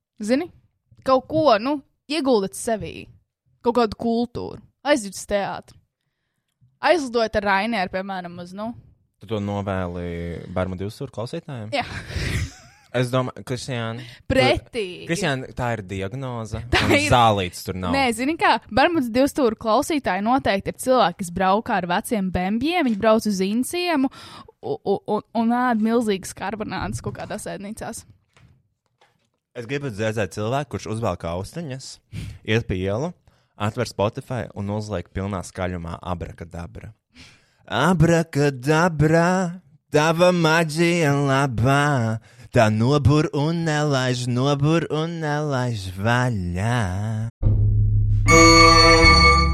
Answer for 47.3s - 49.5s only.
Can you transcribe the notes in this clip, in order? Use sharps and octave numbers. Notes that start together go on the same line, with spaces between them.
D1 G1 G#2
E3 D6 C#7
C#2 F#2 F3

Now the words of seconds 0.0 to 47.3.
Zini, kaut ko, nu, ieguldiet sevī, kaut kādu kultūru, aiziet uz teātri. Aizlidojiet ar Rainieru, piemēram, uz, nu, Tu to novēli Bārmu divsūru klausītājiem? jā, Es domāju, Kristiāna. pretīgi. Kristiāna, tā ir diagnoze. Tā ir- Zālīts tur nav. Nē, zini kā, Barmuds divstūra klausītāji noteikti ir cilvēki, kas braukā ar veciem bēnbiem, viņi brauc uz incijiem un, un, un ēd milzīgas karbonādes kaut kādās ēdnīcās. Es gribu dzirdēt cilvēku, kurš uzvelk austiņas, iet pie ielu, atver Spotify un uzliek pilnā skaļumā abrakadabra. Abrakadabra, tava maģija labā, tā nobur un nelaiž, nobur un nelaiž vaļā.